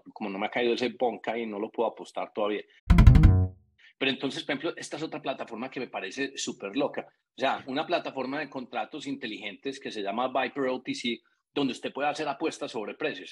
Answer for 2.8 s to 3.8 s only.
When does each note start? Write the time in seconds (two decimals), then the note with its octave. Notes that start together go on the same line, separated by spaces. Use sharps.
2.90 F3
2.98 C#3
3.07 C3
3.15 D#3
3.23 F#2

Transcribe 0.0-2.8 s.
como no me ha caído ese bonca y no lo puedo apostar todavía.